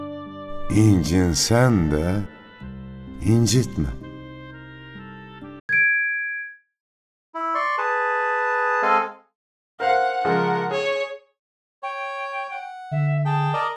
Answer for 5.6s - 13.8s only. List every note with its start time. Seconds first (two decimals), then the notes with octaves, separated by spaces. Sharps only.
5.69 G#6 D7
7.34 E4
7.55 D5 C6 C#6
7.78 G#4 B4 A5
8.83 G#3 C4 A4 D#5 F5 G#5
9.80 A#4 C5 F5 F#5
10.25 C#3 F3 G#3 A#4 F#5
10.71 G#4 C#5
11.83 C#5 G5
12.52 F#5
12.91 D3 E5
13.25 G#4 G5 A5
13.54 A#4 D5 D#5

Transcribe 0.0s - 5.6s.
İncinsen de incitme.